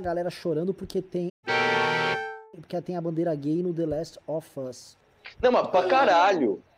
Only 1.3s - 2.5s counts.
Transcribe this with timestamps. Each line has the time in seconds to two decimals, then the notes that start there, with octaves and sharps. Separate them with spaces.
1.48 B2 G4 A4 A#4 C#5 G5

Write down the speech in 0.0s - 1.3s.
galera chorando porque tem,